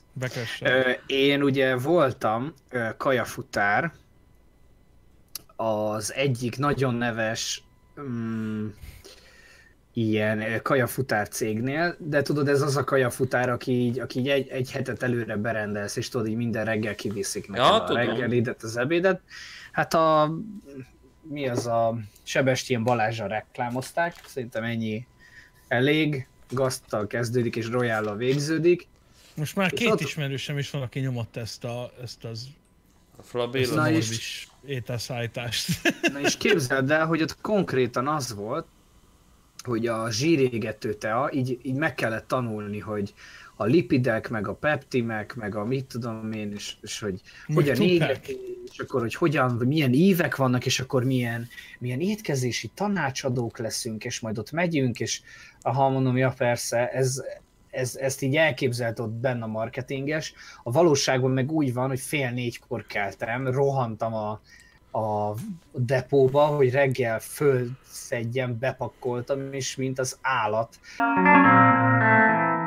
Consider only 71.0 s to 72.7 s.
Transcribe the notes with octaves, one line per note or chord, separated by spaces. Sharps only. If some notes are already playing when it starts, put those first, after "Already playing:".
Already playing: A#3 C#4
F#3
D4
C#4
A#2 A#3 C4
A#2
A3
E3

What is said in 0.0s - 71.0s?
Bekösse. Ö, én ugye voltam ö, kajafutár, az egyik nagyon neves, mm, ilyen ö, kajafutár cégnél, de tudod, ez az a kajafutár, aki így, aki így egy, egy hetet előre berendelsz, és tudod, így minden reggel kiviszik neked Ja, a tudom. reggelidet, az ebédet. Hát a, mi az a Sebestyén Balázsra reklámozták, szerintem ennyi elég, gazttal kezdődik és royal végződik. Most már És két ott- ismerősem is van, aki nyomotta ezt, a, ezt az A és- morbis ételszállítást. Na és képzeld el, hogy ott konkrétan az volt, hogy a zsírégető tea, így, így meg kellett tanulni, hogy a lipidek, meg a peptimek, meg a mit tudom én, és, és hogy Meg hogyan égeti, és akkor, hogy hogyan, milyen ívek vannak, és akkor milyen, milyen étkezési tanácsadók leszünk, és majd ott megyünk, és aha, mondom, ja persze, ez, ez, ezt így elképzelt ott benne a marketinges. A valóságban meg úgy van, hogy fél négykor keltem, rohantam a, a depóba, hogy reggel fölszedjem, bepakkoltam, és mint az állat